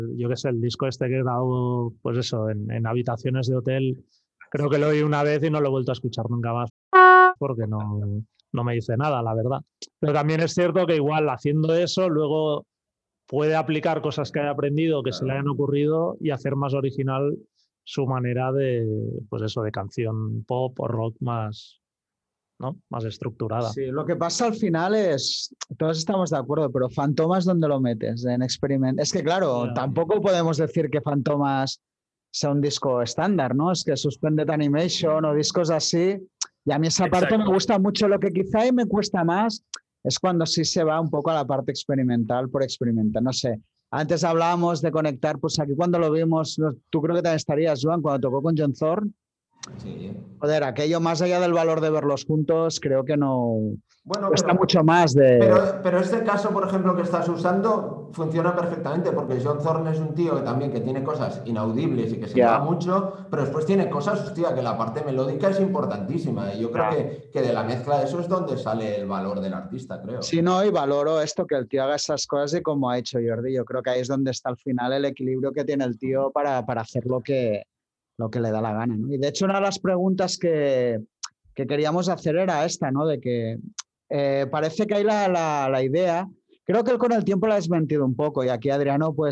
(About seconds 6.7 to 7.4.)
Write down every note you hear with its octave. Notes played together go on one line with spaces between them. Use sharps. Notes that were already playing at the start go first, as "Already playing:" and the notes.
F#4